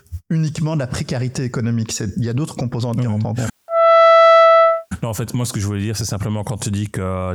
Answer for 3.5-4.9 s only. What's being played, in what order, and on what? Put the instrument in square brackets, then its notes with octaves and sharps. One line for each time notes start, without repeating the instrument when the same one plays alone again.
[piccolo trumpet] E5